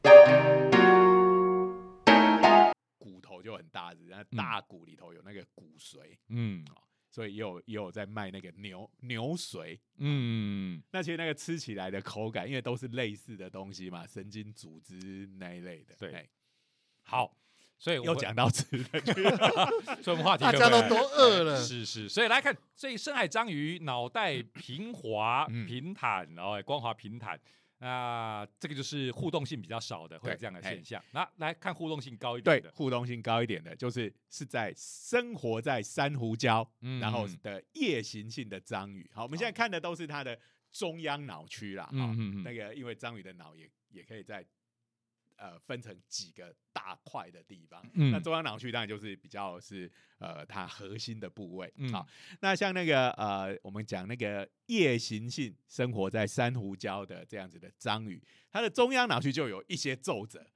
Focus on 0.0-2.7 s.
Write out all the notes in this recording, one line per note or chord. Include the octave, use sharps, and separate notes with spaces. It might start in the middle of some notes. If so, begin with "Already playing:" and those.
G#4 C#5 D5 G5 A#5
C3 D#3
F#3 A#3 F4 F#4
A3 D#4 E4 A#4 C#5 G#5
G#3 F4 E5 F#5 G#5 A#5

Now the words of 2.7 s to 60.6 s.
骨头就很大只，然后大骨里头有那个骨髓，嗯。所以也有也有在卖那个牛牛髓。嗯，那其实那个吃起来的口感，因为都是类似的东西嘛，神经组织那一类的。对。哎好，所以我又讲到吃的，所以我们话题大家都都饿了，是是，所以来看这深海章鱼脑袋平滑、嗯。平坦，然后光滑平坦。那这个就是互动性比较少的，会有这样的现象。那来看互动性高一点的，互动性高一点的，就是是在生活在珊瑚礁，嗯然后的夜行性的章鱼。好，我们现在看的都是它的中央脑区啦。哈，嗯嗯嗯那个因为章鱼的脑也也可以在呃分成几个大块的地方。嗯那中央脑区当然就是比较是呃它核心的部位。嗯好，那像那个呃我们讲那个夜行性生活在珊瑚礁的这样子的章鱼，它的中央脑区就有一些皱褶。